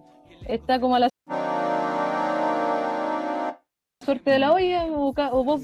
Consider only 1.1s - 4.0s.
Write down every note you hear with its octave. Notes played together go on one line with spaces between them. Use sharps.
D#3 F#3 A#3 C4 D4 D#4